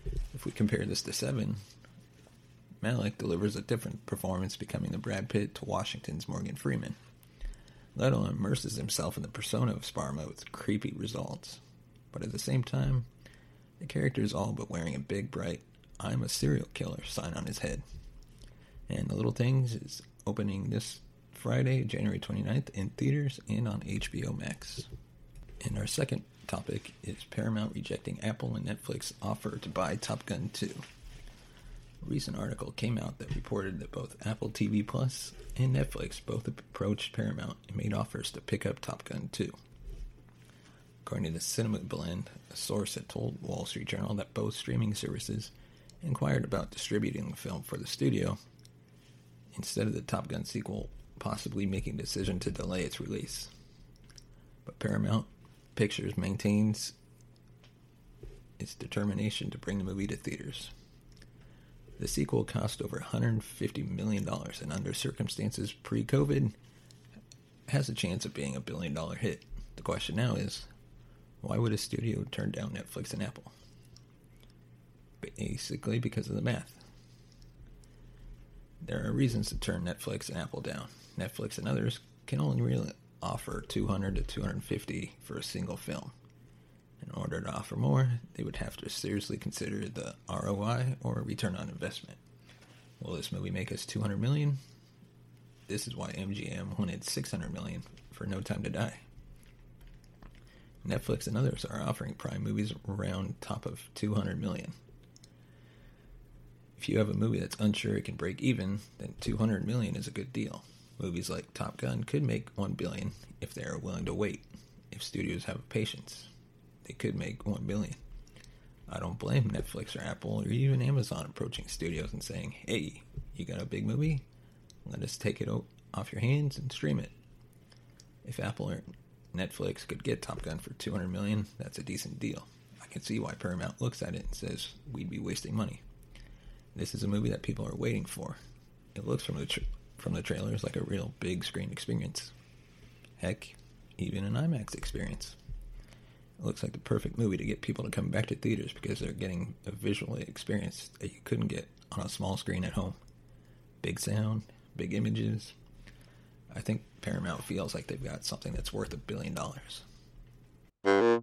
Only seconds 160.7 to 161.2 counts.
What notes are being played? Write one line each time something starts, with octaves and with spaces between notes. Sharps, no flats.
G2
A#2